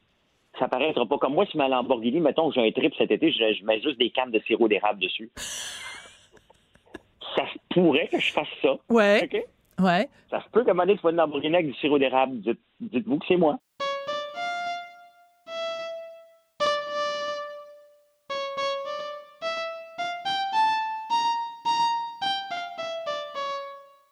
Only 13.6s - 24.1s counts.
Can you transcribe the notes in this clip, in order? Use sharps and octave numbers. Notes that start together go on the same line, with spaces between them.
C#5
D5
F5
E5
D5
D5
C#5
C#5
D5
E5
F5
G5
A5
A#5
A#5
G5
F5
E5
D5
C#5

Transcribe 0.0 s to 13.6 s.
Ça paraîtra pas. Comme moi, si ma Lamborghini, mettons que j'ai un trip cet été, je, je mets juste des cannes de sirop d'érable dessus. ça se pourrait que je fasse ça. Ouais. OK? Ouais. Ça se peut qu'à un moment donné, tu une Lamborghini avec du sirop d'érable. Dites- Dites-vous que c'est moi.